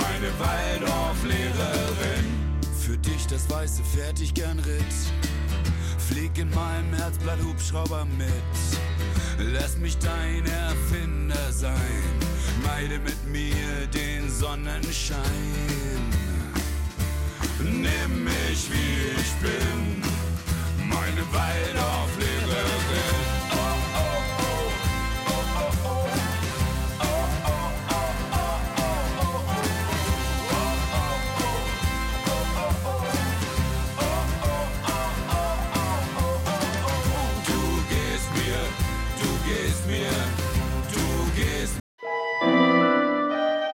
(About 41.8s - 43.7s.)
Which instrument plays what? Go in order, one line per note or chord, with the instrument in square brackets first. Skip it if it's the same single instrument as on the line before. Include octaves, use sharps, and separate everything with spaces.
[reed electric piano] A#4 E5 G#5 [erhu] B5
[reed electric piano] F3 B4 [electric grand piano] B3 C4 E4 [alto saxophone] D5
[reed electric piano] D4 E6 F#6
[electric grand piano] D#5 [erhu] G5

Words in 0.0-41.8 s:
meine Waldorflehrerin. Für dich das weiße Pferd ich gern ritt. Flieg in meinem Herzblatt Hubschrauber mit. Lass mich dein Erfinder sein. Meide mit mir den Sonnenschein. Nimm mich wie ich bin. Meine Waldorflehrerin. Gehst